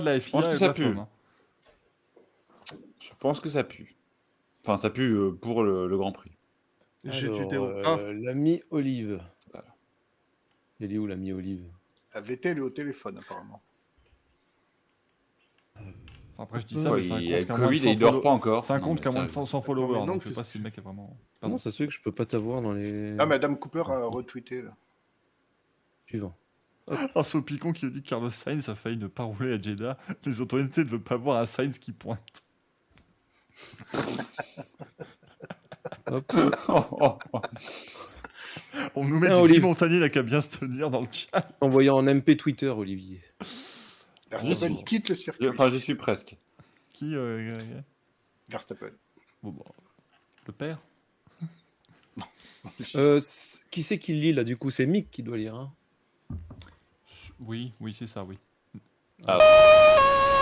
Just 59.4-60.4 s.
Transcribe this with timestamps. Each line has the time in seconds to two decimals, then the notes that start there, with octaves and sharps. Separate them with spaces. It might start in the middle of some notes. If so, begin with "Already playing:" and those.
Already playing: D#5
59.98 C#5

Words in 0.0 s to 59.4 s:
de la FIA pense que et de ça la pue. Hein. Je pense que ça pue. Enfin, ça pue pour le, le Grand Prix. J'ai du euh, Ah, L'ami Olive. Voilà. Il est où l'ami Olive? La Vettel est au téléphone apparemment. Enfin, après, je dis ça, Ouais, mais y a compte de Covid 100 et il dort pas encore. Ça Non, compte mais qu'à moins de ça- 100 followers, donc je sais pas si le mec est vraiment... Comment ça se fait que je peux pas t'avoir dans les Ah, Madame Cooper a retweeté là. suivants Un Sopicon qui nous dit que Carlos Sainz a failli ne pas rouler à Jeddah. Les autorités ne veulent pas voir un Sainz qui pointe. Hop. Oh, oh, oh. On nous met Ah, du Olive. Guy Montagnier, a qu'à bien se tenir dans le chat. Envoyé en MP Twitter, Olivier. Verstappen suis. quitte le circuit. Enfin, j'y suis presque. Qui euh, euh, Verstappen. bon, bon, Le père. Euh, qui c'est qui lit là du coup? C'est Mick qui doit lire. Hein Oui, oui, c'est ça, oui. Ah,